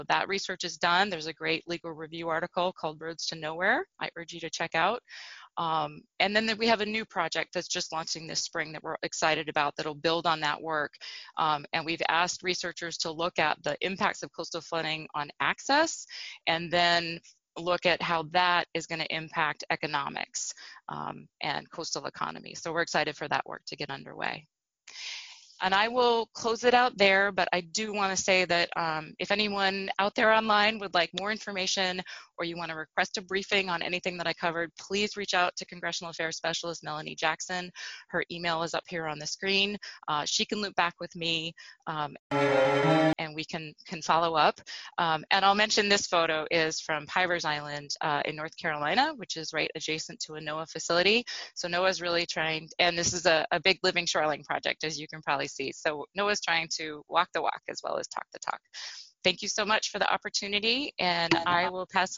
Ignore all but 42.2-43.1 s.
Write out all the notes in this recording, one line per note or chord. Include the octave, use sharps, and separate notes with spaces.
C#3
C3
C#3
D#3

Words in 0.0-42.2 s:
that research is done. There's a great legal review article called Roads to Nowhere. I urge you to check out. Um, and then we have a new project that's just launching this spring that we're excited about that'll build on that work. Um, and we've asked researchers to look at the impacts of coastal flooding on access and then look at how that is going to impact economics um, and coastal economy. So we're excited for that work to get underway. And I will close it out there, but I do want to say that um, if anyone out there online would like more information or you want to request a briefing on anything that I covered, please reach out to Congressional Affairs Specialist Melanie Jackson. Her email is up here on the screen. Uh, she can loop back with me um,